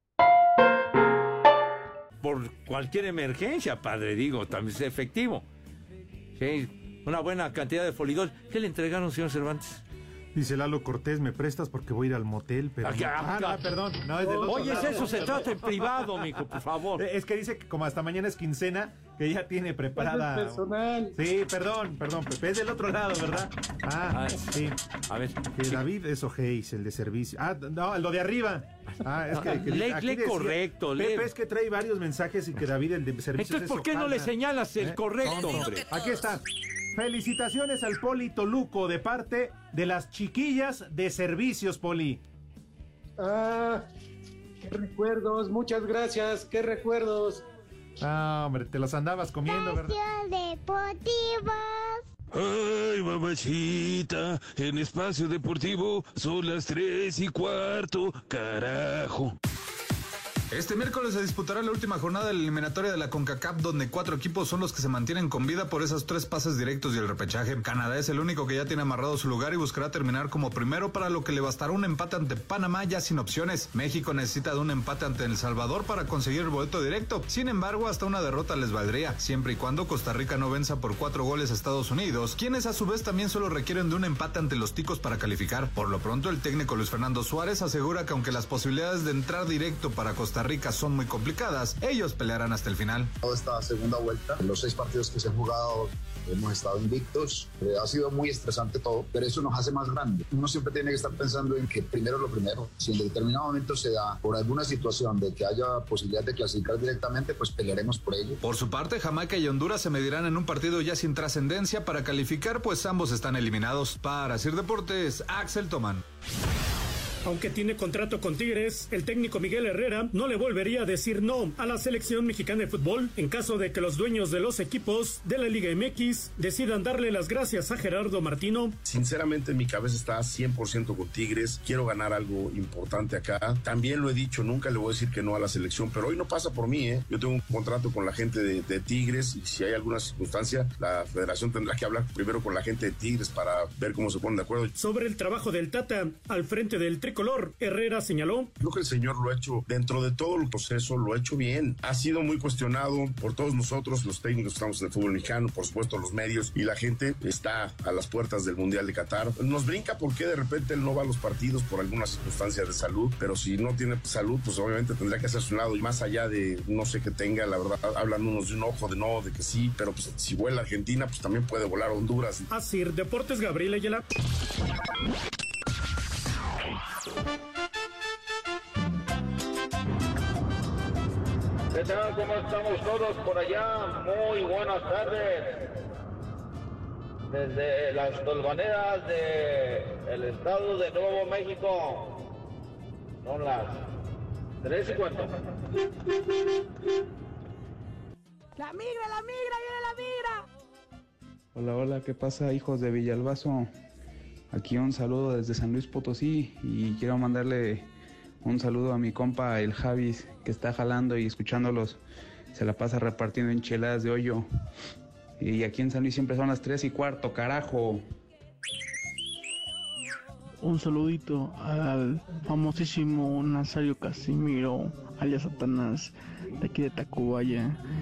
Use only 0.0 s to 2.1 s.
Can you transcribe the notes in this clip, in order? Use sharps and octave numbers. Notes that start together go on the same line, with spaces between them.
F5 B5
A#3 C5
C3 A#3 G#4
D5 A5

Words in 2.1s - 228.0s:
por cualquier emergencia, padre, digo, también es efectivo. Sí, una buena cantidad de folidol. ¿Qué le entregaron, señor Cervantes? Dice Lalo Cortés, ¿me prestas porque voy a ir al motel? Pero Ah, no- ya, Ah, no, perdón. No, es del otro Oye, es lado. eso, se trata en privado, mijo, por favor. Eh, Es que dice que como hasta mañana es quincena, que ya tiene preparada. Es personal. Sí, perdón, perdón, Pepe, es del otro lado, ¿verdad? Ah, sí. A ver. Que David es Ojeis, el de servicio. Ah, no, lo de arriba. Ah, es que. que Lee- aquí lee correcto, lee. Pepe, es que trae varios mensajes y que David, el de servicio. Entonces, ¿por qué no le señalas el correcto, hombre? Aquí está. Felicitaciones al Poli Toluco de parte de las chiquillas de servicios, Poli. Ah, qué recuerdos, muchas gracias, qué recuerdos. Ah, hombre, te los andabas comiendo, ¿verdad? Deportivos. Ay, mamachita, en espacio deportivo son las tres y cuarto, carajo. Este miércoles se disputará la última jornada de la eliminatoria de la CONCACAF, donde cuatro equipos son los que se mantienen con vida por esos tres pases directos y el repechaje. Canadá es el único que ya tiene amarrado su lugar y buscará terminar como primero, para lo que le bastará un empate ante Panamá ya sin opciones. México necesita de un empate ante El Salvador para conseguir el boleto directo. Sin embargo, hasta una derrota les valdría, siempre y cuando Costa Rica no venza por cuatro goles a Estados Unidos, quienes a su vez también solo requieren de un empate ante los ticos para calificar. Por lo pronto, el técnico Luis Fernando Suárez asegura que aunque las posibilidades de entrar directo para Costa Rica son muy complicadas, ellos pelearán hasta el final. Toda esta segunda vuelta, los seis partidos que se han jugado hemos estado invictos, eh, ha sido muy estresante todo, pero eso nos hace más grande. Uno siempre tiene que estar pensando en que primero lo primero, si en determinado momento se da por alguna situación de que haya posibilidad de clasificar directamente, pues pelearemos por ello. Por su parte, Jamaica y Honduras se medirán en un partido ya sin trascendencia para calificar, pues ambos están eliminados. Para Sir Deportes, Axel Tomán. Aunque tiene contrato con Tigres, el técnico Miguel Herrera no le volvería a decir no a la selección mexicana de fútbol en caso de que los dueños de los equipos de la Liga MX decidan darle las gracias a Gerardo Martino. Sinceramente mi cabeza está 100% con Tigres, quiero ganar algo importante acá. También lo he dicho, nunca le voy a decir que no a la selección, pero hoy no pasa por mí, ¿eh? Yo tengo un contrato con la gente de, de Tigres y si hay alguna circunstancia, la federación tendrá que hablar primero con la gente de Tigres para ver cómo se ponen de acuerdo. Sobre el trabajo del Tata al frente del tricolor, Herrera señaló. Creo que el señor lo ha hecho dentro de todo el proceso, lo ha hecho bien. Ha sido muy cuestionado por todos nosotros, los técnicos que estamos en el fútbol mexicano, por supuesto los medios y la gente está a las puertas del Mundial de Qatar. Nos brinca porque de repente él no va a los partidos por alguna circunstancia de salud, pero si no tiene salud, pues obviamente tendría que hacerse un lado y más allá de no sé qué tenga, la verdad, hablan unos de un ojo, de no, de que sí, pero pues si vuela a Argentina, pues también puede volar a Honduras. Así, Deportes Gabriel Ayala. ¿Qué tal? ¿Cómo estamos todos por allá? Muy buenas tardes. Desde las tolvaneras del estado de Nuevo México. Son las tres y cuarto. La migra, la migra, viene la migra. Hola, hola, ¿qué pasa hijos de Villalbazo? Aquí un saludo desde San Luis Potosí y quiero mandarle un saludo a mi compa el Javis que está jalando y escuchándolos. Se la pasa repartiendo enchiladas de hoyo. Y aquí en San Luis siempre son las 3 y cuarto, carajo. Un saludito al famosísimo Nazario Casimiro, alias Satanás, de aquí de Tacubaya,